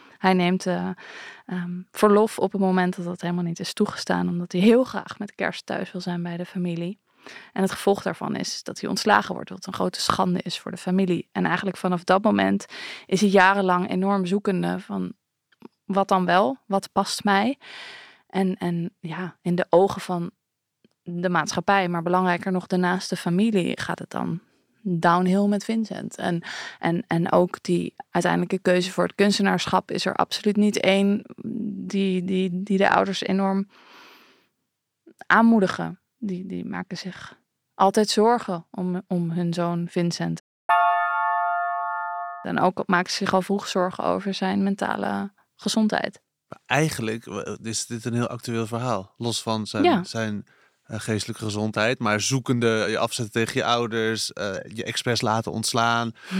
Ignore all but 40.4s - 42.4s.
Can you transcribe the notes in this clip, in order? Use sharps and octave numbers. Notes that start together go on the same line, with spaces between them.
F5 A5 C#6 D#6 F6 A6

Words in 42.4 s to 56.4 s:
En ook maken zich al vroeg zorgen over zijn mentale gezondheid. eigenlijk is dit een heel actueel verhaal. Los van zijn, zijn geestelijke gezondheid, maar zoekende je afzetten tegen je ouders, je expres laten ontslaan,